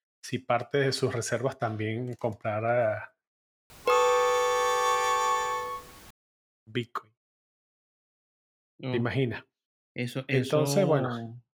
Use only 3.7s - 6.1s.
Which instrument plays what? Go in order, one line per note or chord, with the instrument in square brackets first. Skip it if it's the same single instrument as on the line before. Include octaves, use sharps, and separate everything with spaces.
[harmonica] G4 A4 C#6 [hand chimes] B4 D#6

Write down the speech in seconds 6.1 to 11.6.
Bitcoin. ¿Te oh. imaginas? Eso, Entonces, bueno.